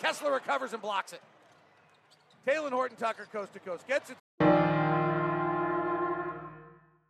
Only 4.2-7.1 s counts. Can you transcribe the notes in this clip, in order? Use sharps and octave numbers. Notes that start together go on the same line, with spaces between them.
A#1 D#3 F4 D5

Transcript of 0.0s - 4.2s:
Kessler recovers and blocks it. Talon Horton Tucker, coast to coast, gets it